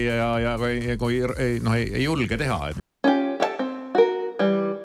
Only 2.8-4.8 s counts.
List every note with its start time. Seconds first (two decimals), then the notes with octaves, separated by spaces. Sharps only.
3.04 C#4 F4 G4
3.40 G4 A4 E5 A5
3.59 C4
3.95 F#4 A#4
4.39 E3 G3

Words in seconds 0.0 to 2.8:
ja, ja kui, kui ei, noh, ei, ei julge teha, et